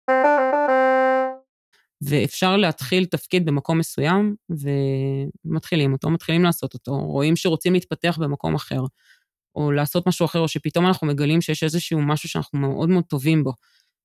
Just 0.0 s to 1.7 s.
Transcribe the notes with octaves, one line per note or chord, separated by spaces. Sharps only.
C4
D4
C4
D4
C4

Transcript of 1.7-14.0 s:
ואפשר להתחיל תפקיד במקום מסוים, ומתחילים אותו, מתחילים לעשות אותו, רואים שרוצים להתפתח במקום אחר, או לעשות משהו אחר, או שפתאום אנחנו מגלים שיש איזשהו משהו שאנחנו מאוד מאוד טובים בו,